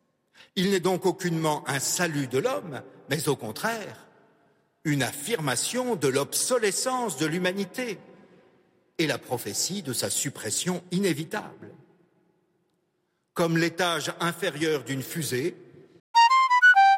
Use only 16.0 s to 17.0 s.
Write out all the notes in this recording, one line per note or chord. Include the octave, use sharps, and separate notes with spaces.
A#5
C6
B5
F#6
G5